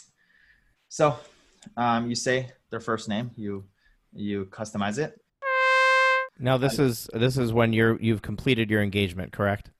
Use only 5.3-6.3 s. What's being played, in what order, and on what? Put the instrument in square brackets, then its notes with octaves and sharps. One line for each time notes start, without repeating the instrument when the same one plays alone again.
[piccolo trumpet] C5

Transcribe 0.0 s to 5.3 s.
So um, you say their first name, you, you customize it.